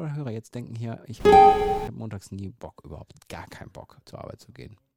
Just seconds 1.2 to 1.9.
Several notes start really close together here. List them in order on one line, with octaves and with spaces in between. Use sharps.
G#4 A4 G5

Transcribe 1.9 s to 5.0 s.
habe montags nie Bock, überhaupt gar keinen Bock, zur Arbeit zu gehen,